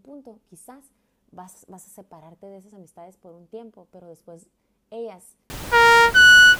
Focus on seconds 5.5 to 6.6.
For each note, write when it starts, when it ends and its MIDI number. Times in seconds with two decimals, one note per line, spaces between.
5.73 6.06 70
6.15 6.52 90